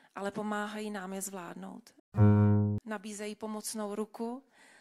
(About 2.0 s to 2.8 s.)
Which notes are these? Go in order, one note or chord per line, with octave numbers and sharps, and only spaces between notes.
G#2